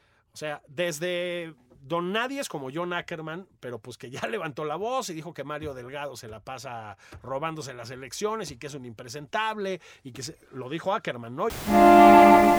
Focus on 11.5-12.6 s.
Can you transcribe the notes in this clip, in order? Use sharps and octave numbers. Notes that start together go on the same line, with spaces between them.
G#3 D4 F4